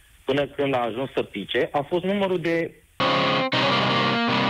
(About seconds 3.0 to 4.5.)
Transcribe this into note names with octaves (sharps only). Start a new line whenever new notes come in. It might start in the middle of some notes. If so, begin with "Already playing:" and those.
Already playing: C#3 F3 G#3 C4
C3 D#3 G3 D#4
C#4
A#3
G#3
A#3
C3 D#3 G3